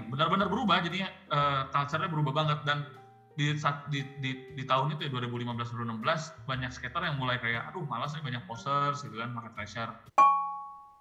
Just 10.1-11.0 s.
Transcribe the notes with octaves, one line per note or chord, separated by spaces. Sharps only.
G#5 C#6